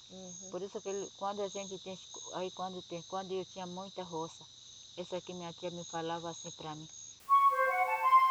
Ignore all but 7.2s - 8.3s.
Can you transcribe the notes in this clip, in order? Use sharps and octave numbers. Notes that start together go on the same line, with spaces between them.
C#6
C5
F#5
A5
C6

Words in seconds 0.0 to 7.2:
Uhum. Por isso que ele, quando a gente tem, aí quando tem, quando eu tinha muita roça, essa aqui minha tia me falava assim para mim.